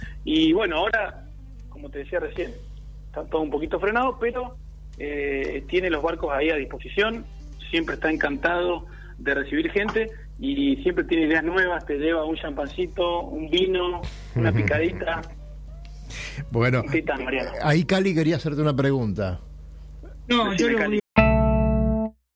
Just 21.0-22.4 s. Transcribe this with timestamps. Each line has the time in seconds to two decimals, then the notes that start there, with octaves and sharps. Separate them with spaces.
21.18 B1 C#3 F#3 A3 E5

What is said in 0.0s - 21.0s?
Y bueno, ahora, como te decía recién, está todo un poquito frenado, pero eh, tiene los barcos ahí a disposición, siempre está encantado de recibir gente y siempre tiene ideas nuevas, te lleva un champancito, un vino, una picadita. Bueno, ahí Cali quería hacerte una pregunta. No, yo lo Cali.